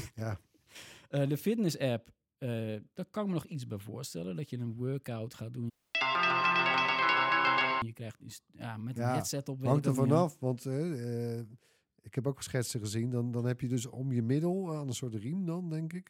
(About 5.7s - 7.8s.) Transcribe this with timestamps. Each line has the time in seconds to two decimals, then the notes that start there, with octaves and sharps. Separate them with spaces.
5.95 E5
6.01 C3 F5
6.15 F3
6.23 E5
6.30 C3
6.44 F3 E5
6.56 E5
6.59 C3
6.66 C#5
6.74 C3 E5
6.88 C3 C#5
6.99 E3 C5
7.09 C#5
7.17 C3
7.32 E3 C#5
7.45 C3 C5
7.58 C3 C#5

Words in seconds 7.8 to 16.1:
Je krijgt ja, met een Ja, headset op. hangt er ook vanaf, want eh, eh, ik heb ook schetsen gezien. Dan, dan heb je dus om je middel, aan een soort riem dan, denk ik,